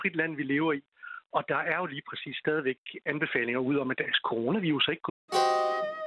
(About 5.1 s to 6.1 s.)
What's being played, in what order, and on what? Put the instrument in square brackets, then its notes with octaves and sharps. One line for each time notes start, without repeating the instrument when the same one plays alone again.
[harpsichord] F#4 G4 C5 [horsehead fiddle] D#5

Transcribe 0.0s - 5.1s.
frit land, vi lever i. Og der er jo lige præcis stadigvæk anbefalinger ud om, at deres coronavirus er ikke